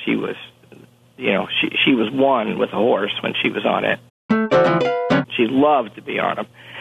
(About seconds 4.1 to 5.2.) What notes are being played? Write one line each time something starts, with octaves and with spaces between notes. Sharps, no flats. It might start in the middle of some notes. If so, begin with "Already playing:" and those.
A3
E3 F#4 A4 C5 D5
D2 E3 F3
B4 F5
D3 F#3 G3 B3 C#4